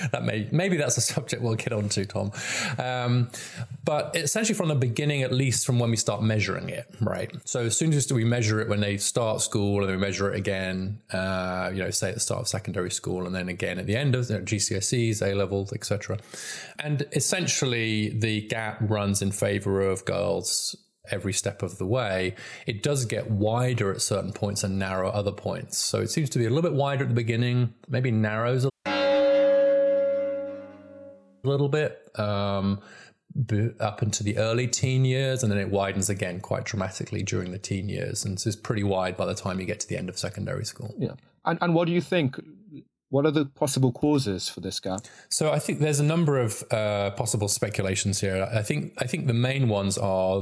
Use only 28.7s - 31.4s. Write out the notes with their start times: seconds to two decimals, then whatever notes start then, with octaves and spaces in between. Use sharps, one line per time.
28.86 G2 C#4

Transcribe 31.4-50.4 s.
little bit um, up into the early teen years, and then it widens again quite dramatically during the teen years. And so it's pretty wide by the time you get to the end of secondary school. Yeah. And, and what do you think? What are the possible causes for this gap? So I think there's a number of uh, possible speculations here. I think I think the main ones are